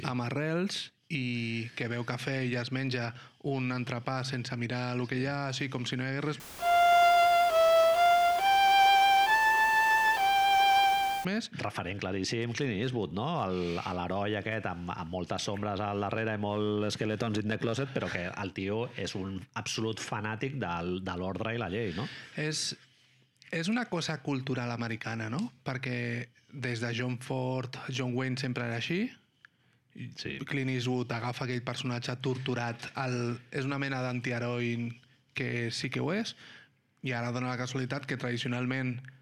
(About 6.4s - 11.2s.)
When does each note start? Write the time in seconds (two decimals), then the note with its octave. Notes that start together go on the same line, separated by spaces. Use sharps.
6.63 F5
7.52 E5
7.97 F5
8.41 G5
9.30 A5
10.19 G5